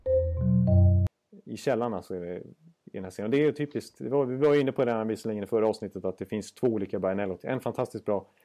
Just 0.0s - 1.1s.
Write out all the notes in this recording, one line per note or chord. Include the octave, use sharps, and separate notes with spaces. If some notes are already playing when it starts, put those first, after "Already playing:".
E2 C5
B2 F#3
F#2 D#5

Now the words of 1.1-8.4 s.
i källan alltså, i den här serien. Det är ju typiskt. Var, vi var inne på det här visserligen i förra avsnittet att det finns två olika Brian Elliott. En fantastiskt bra